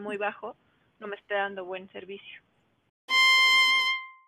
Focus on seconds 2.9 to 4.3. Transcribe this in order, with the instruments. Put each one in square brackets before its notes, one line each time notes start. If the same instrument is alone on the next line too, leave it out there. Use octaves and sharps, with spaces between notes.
[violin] C6